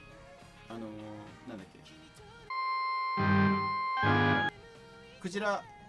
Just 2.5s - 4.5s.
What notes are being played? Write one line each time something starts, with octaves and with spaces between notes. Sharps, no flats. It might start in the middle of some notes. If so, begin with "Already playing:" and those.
Already playing: C6
G2 D#3 G3
G5
G#2 D#3 B3 D4 F4 G#5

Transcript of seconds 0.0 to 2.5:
あのー、なんだっけ？